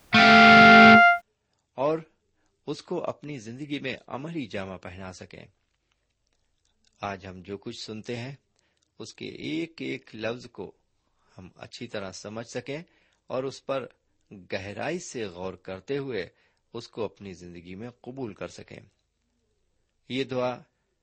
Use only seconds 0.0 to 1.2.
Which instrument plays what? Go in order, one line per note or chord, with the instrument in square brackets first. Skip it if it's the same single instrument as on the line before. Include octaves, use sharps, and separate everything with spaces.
[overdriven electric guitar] A3 G4 [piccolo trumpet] F5